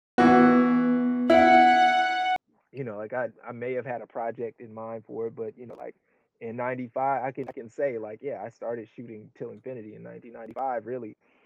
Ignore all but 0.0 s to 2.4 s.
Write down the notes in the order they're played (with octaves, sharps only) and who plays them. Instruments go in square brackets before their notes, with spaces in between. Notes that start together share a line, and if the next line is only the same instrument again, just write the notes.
[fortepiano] E3 F#4 [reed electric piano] B3
[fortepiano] E4 [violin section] F#5